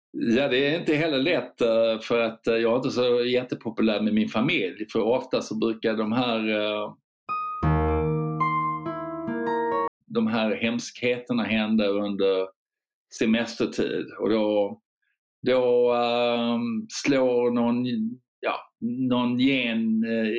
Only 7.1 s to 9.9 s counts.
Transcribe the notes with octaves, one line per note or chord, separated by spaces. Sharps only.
D#6
D#2
D6
C6
E4
A#3
A#5
C#5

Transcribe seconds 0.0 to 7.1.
Ja, det är inte heller lätt eh, för att eh, jag är inte så jättepopulär med min familj. För ofta så brukar de här, eh,